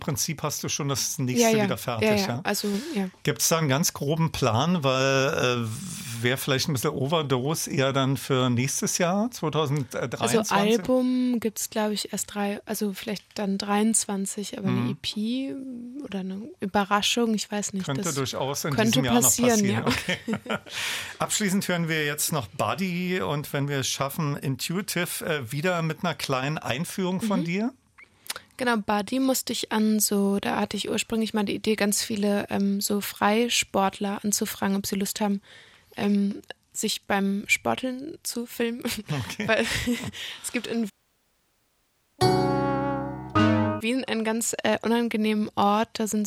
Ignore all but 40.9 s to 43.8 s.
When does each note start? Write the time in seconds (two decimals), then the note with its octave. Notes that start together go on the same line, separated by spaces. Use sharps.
42.21 C2 D#3 C#4 F#4 C#6
43.35 G#2 A3 D#4 D#6 F#6 F7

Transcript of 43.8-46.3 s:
Wien einen ganz äh, unangenehmen Ort, da sind